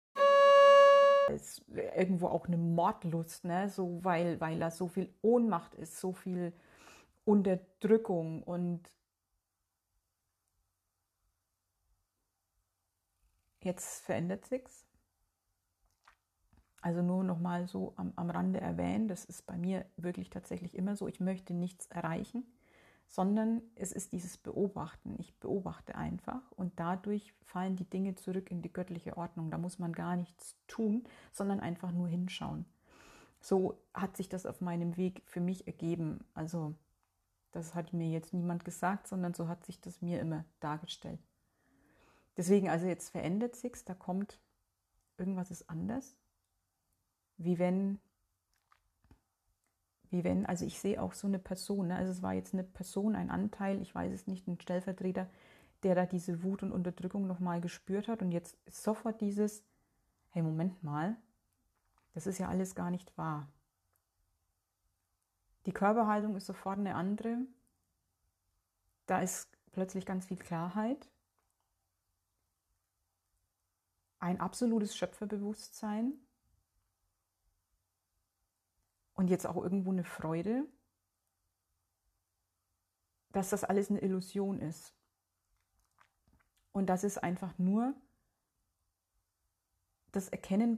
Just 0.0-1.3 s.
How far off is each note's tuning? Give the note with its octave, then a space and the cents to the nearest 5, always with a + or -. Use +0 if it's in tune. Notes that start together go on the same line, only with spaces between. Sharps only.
C#5 +20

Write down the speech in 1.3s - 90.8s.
ist irgendwo auch eine Mordlust, ne, so, weil, weil da so viel Ohnmacht ist, so viel Unterdrückung und jetzt verändert sich's. Also nur noch mal so am, am Rande erwähnen, das ist bei mir wirklich tatsächlich immer so. Ich möchte nichts erreichen sondern es ist dieses Beobachten. Ich beobachte einfach und dadurch fallen die Dinge zurück in die göttliche Ordnung. Da muss man gar nichts tun, sondern einfach nur hinschauen. So hat sich das auf meinem Weg für mich ergeben. Also das hat mir jetzt niemand gesagt, sondern so hat sich das mir immer dargestellt. Deswegen, also jetzt verändert sich's, da kommt irgendwas ist anders. Wie wenn wie wenn, also ich sehe auch so eine Person, ne? also es war jetzt eine Person, ein Anteil, ich weiß es nicht, ein Stellvertreter, der da diese Wut und Unterdrückung nochmal gespürt hat und jetzt sofort dieses, hey, Moment mal, das ist ja alles gar nicht wahr. Die Körperhaltung ist sofort eine andere. Da ist plötzlich ganz viel Klarheit. ein absolutes Schöpferbewusstsein und jetzt auch irgendwo eine Freude, dass das alles eine Illusion ist. Und dass es einfach nur das Erkennen